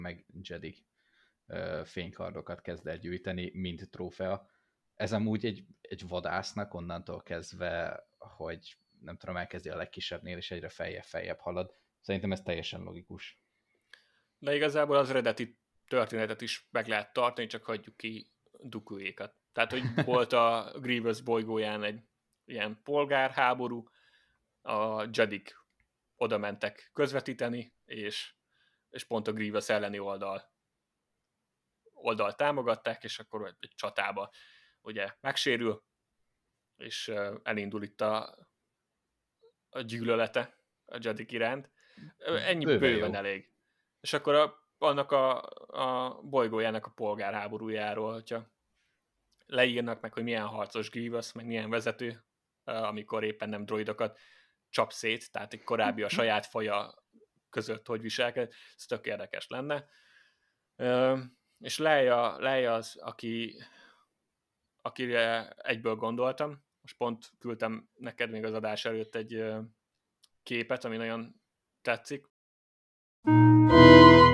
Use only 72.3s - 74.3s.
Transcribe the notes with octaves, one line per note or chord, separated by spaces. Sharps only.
A#2 D#4
E2 B2 E4 B4 C6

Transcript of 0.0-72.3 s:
meg Jedi fénykardokat kezd el gyűjteni, mint trófea. Ez amúgy egy, egy vadásznak onnantól kezdve hogy nem tudom, elkezdi a legkisebbnél, és egyre feljebb-feljebb halad. Szerintem ez teljesen logikus. De igazából az eredeti történetet is meg lehet tartani, csak hagyjuk ki Dukuékat. Tehát, hogy volt a Grievous bolygóján egy ilyen polgárháború, a Jedik oda mentek közvetíteni, és, és pont a Grievous elleni oldal oldal támogatták, és akkor egy csatába ugye megsérül, és elindul itt a, a gyűlölete a Jedik iránt. Ennyi bőven, bőven elég. és akkor a, annak a, a bolygójának a polgárháborújáról, hogyha leírnak meg, hogy milyen harcos Grievous, meg milyen vezető, amikor éppen nem droidokat csap szét, tehát egy korábbi a saját faja között hogy viselkedett, ez tök érdekes lenne. És Leia, Leia az, aki, akire egyből gondoltam, most pont küldtem neked még az adás előtt egy képet, ami nagyon tetszik,